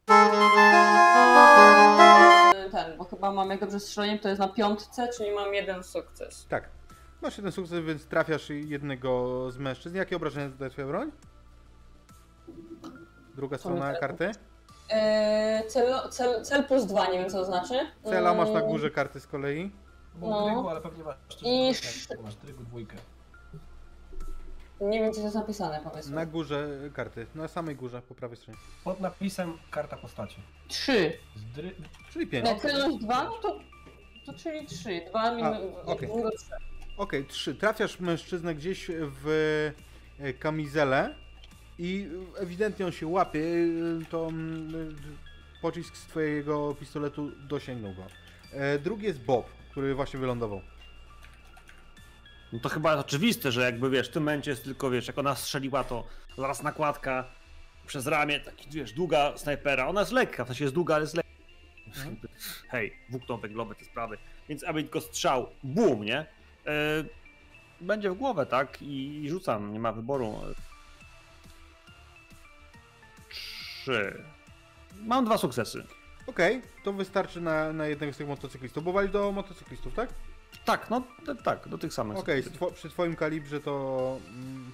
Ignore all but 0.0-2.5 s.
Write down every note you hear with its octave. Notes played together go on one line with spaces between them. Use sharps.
G#3 A4
G#3
C6
G#3
A5
F4 G#5
F4
B3
D4
G#3
G#3
F4 E5
D5
F4
C6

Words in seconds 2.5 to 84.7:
ten, bo chyba mam jak dobrze strzelanie, to jest na piątce, czyli mam jeden sukces. Tak. Masz jeden sukces, więc trafiasz jednego z mężczyzn. Jakie obrażenia zadaje twoja broń? Druga strona karty. Eee, cel, cel, cel plus dwa, nie wiem co to znaczy. Cela masz na Mm, górze karty z kolei. Bo No. drygu, ale pewnie masz I- drygu, masz drygu dwójkę. Nie wiem, to jest napisane, powiedzmy. Na górze karty. Na samej górze, po prawej stronie. Pod napisem karta postaci. Trzy. Dry... Czyli 5. Na celność dwa, no to, to czyli trzy. Dwa minus. okej. trzy. Okej, trzy. Trafiasz mężczyznę gdzieś w e, kamizelę i ewidentnie on się łapie. e, To mm, pocisk z twojego pistoletu dosięgnął go. E, Drugi jest Bob, który właśnie wylądował. No to chyba oczywiste, że jakby wiesz, w tym momencie jest tylko, wiesz, jak ona strzeliła, to zaraz nakładka przez ramię, taki, wiesz, długa snajpera. Ona jest lekka, w sensie jest długa, ale jest lekka. Hej, włókno węglowe, te sprawy. Więc aby tylko strzał, bum, nie? E, będzie w głowę, tak? I, I rzucam, nie ma wyboru. Trzy. Mam dwa sukcesy. Okej, to wystarczy na, na jednego z tych motocyklistów. Bo wali do motocyklistów, tak? Tak, no tak, do tych samych. Okej, okay, przy twoim kalibrze to... mm,